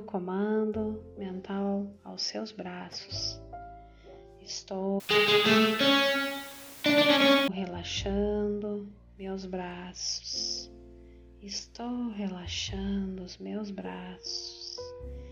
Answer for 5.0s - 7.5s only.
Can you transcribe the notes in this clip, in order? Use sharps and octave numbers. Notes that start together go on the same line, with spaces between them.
G#3
G#3
A3
C#4
D4
D4
C#4
C#4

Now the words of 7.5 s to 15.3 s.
relaxando meus braços. Estou relaxando os meus braços.